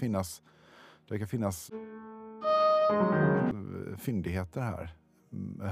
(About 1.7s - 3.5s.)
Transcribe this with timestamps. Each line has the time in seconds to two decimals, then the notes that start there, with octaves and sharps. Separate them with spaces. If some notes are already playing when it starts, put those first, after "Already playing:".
Already playing: A3
2.44 D#5
2.89 G#3
3.00 F#3
3.12 D#3
3.23 C#3
3.35 B2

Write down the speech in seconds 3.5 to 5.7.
eh, fyndigheter här med